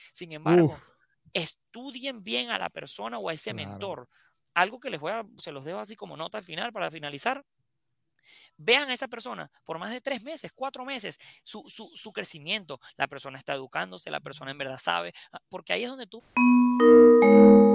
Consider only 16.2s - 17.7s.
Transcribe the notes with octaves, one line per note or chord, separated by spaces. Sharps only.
B3
D#4 A#4
G#3 C#5